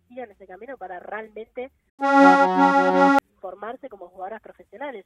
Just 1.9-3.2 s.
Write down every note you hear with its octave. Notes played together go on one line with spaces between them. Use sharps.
C#4
F#3
F#3
C#4
F#3
C#4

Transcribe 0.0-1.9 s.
sigan ese camino para realmente